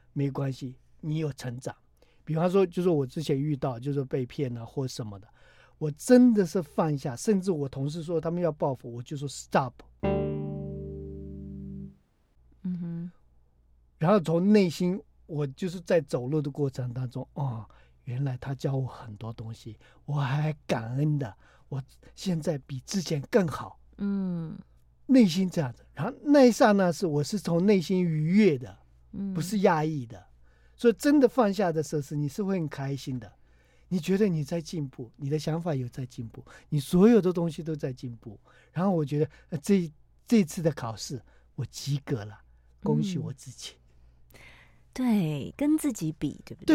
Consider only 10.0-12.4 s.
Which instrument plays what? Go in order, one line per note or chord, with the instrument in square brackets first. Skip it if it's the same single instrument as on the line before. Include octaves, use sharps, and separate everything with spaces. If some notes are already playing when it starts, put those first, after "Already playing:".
[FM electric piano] D2 D3 G3